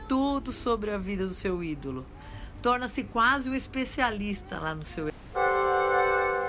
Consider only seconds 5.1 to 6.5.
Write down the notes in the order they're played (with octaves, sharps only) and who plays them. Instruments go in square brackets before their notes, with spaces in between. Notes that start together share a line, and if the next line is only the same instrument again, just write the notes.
[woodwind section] G4 A4 B4 C5 D5 F#5